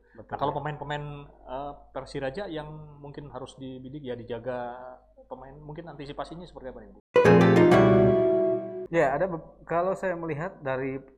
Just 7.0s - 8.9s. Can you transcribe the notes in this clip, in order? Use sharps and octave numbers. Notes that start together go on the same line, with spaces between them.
B4
A#2 F3 A3 C4 G#4 A#4
G4 A4
D#4 F4
C#2 B2 G3 E4 F#4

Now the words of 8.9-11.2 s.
Ya, ada kalau saya melihat dari